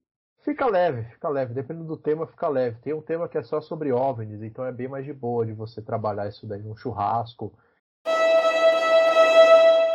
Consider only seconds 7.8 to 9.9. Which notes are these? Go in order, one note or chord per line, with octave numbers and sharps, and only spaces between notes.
E5
E5
E5
E5